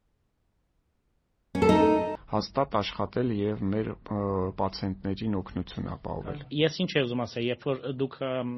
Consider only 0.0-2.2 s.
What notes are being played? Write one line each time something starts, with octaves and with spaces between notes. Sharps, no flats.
C#4
A4
D#4